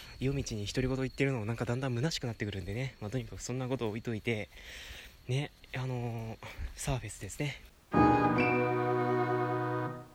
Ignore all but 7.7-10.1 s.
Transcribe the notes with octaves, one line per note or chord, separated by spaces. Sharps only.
A#1 D#2 B2 D#3 G#4
B3 F#4 D7 E7